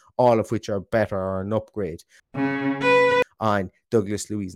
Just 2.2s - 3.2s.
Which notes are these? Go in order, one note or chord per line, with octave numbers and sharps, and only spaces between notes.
C#3
B4